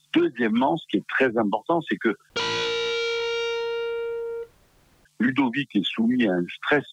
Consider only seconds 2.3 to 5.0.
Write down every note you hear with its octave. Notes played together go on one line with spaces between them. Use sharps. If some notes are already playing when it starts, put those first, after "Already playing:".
A#4 B5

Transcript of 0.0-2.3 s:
Deuxièmement, ce qui est très important, c'est que